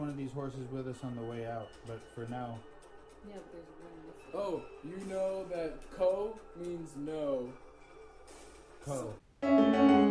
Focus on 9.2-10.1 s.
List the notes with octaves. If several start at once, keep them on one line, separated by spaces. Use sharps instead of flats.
C#4 E5
A3
C#4 F#5
G#3 F#5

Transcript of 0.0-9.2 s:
one of these horses with us on the way out, but for now, Yeah, but there's one missing. Oh, you know that ko means no. Ko.